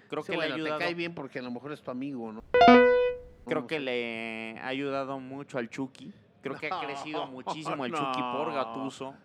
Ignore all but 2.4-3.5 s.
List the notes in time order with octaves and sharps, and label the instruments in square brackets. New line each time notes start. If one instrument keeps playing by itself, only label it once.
[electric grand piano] B4
F5
B3
B4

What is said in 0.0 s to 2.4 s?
Creo Sí, que bueno, le ha ayudado. te cae bien porque a lo mejor es tu amigo, ¿no?